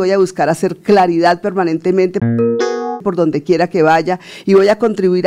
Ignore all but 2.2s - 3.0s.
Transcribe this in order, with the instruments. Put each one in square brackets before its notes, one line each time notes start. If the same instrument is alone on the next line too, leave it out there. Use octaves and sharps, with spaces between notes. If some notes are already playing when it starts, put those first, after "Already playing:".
[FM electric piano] A#2
[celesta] A#4
[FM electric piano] B3 F#4 G#4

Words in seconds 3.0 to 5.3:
por donde quiera que vaya y voy a contribuir